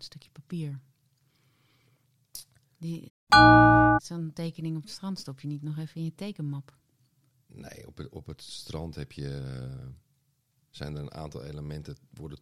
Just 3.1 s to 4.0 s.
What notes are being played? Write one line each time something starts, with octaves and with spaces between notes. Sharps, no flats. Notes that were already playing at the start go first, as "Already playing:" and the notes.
A#1 D#4 G#5 D6 F#6